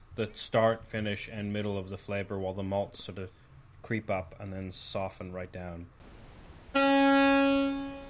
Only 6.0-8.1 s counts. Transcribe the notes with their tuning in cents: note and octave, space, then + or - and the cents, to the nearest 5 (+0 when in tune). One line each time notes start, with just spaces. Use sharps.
C#4 -10